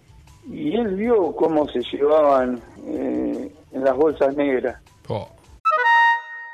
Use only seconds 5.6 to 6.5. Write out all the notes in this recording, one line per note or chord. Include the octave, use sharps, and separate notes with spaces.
E6
D#5
B4
A#5